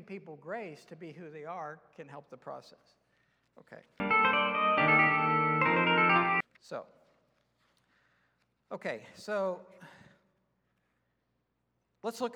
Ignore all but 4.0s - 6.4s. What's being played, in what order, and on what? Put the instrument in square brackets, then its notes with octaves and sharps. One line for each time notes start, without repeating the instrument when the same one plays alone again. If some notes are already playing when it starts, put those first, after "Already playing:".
Already playing: [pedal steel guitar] G3 A#3 D4
A4
C5
D5
D#5
D#3 A#3 D4 G4
A4
G4
A4
C5
F3 C4 D#4 A#4
C5
A#4
A4
G4
F4
G4